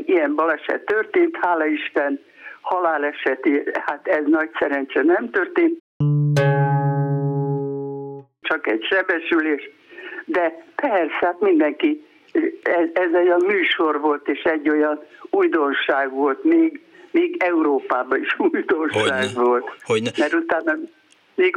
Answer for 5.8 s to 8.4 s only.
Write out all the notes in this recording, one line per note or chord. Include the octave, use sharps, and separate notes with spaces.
D3
C#3